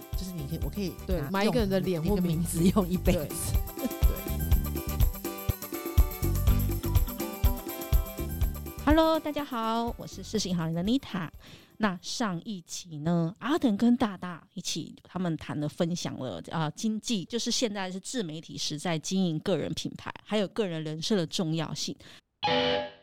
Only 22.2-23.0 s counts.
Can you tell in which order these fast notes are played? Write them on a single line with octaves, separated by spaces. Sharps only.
G#5 B4 D5